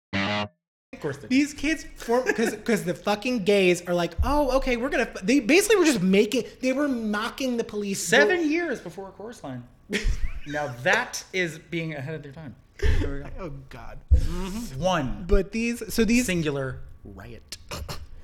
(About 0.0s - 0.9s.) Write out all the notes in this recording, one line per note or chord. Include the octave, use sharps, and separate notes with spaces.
G2
G#2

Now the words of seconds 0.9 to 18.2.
Of course. These kids form because because the fucking gays are like, oh, okay, we're gonna. They basically were just making. They were mocking the police. seven years before a chorus line now that is being ahead of their time there we go Oh God. Mm-hmm. one But these, so these, singular riot